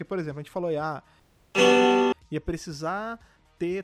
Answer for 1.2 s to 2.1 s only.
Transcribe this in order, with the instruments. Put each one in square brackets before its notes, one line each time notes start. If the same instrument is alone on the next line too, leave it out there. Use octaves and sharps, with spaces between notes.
[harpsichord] G3 B3 D4 F#4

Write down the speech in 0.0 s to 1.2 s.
por exemplo, a gente falou ah,